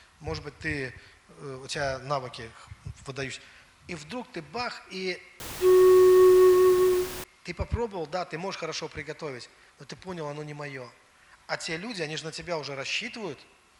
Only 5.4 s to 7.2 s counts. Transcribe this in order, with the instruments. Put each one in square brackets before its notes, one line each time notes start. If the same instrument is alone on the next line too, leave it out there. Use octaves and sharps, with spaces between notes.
[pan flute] F#4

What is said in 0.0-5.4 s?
может быть, ты, э, у тебя навыки выдающие, и вдруг ты бах, и